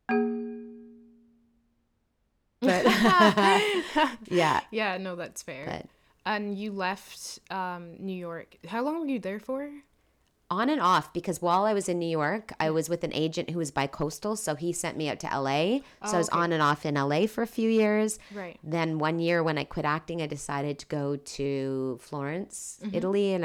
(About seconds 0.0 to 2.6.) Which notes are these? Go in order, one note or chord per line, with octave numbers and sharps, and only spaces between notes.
A#3 G#4